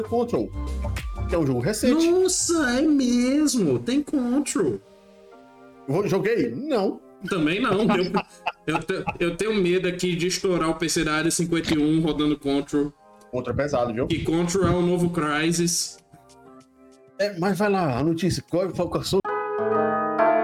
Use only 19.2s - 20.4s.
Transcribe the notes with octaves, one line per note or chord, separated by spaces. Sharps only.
G#4 B4
A2
D#3 D#5
A3 E4 F4